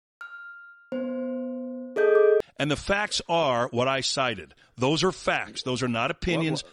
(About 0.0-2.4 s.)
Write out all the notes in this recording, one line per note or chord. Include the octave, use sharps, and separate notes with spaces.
F6
B3 C5
G#4 A4 D#5 G6
D6